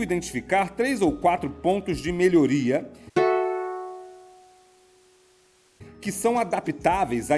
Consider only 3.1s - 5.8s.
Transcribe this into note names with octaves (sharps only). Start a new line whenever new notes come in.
F#4 A4 E5